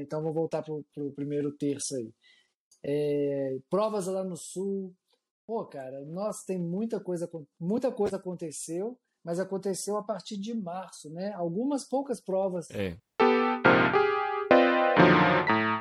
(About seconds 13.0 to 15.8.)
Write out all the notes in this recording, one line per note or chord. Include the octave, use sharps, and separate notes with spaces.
B3 G4 A4
A#1 G#2 C3 F3 A#4 F6
G4 G#4
C4 F4 B4 D5 D#5 G5
F#2 A#2 D3 D#3 F3 F#3
A2 A#5 B6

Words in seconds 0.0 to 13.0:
então vou voltar para o primeiro terço aí. É, provas lá no Sul, pô, cara, nossa, tem muita coisa, muita coisa aconteceu, mas aconteceu a partir de março, né? Algumas poucas provas é.